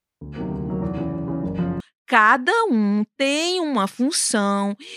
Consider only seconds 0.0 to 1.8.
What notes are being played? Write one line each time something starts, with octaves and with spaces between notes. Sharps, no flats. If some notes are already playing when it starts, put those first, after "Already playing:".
D2
C3 D#3 F#3 A#3
D2
C3 D#3 F#3 A#3
E2
C#3 E3
E2
C#3 E3
F#1
C#3 F3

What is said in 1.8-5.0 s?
Cada um tem uma função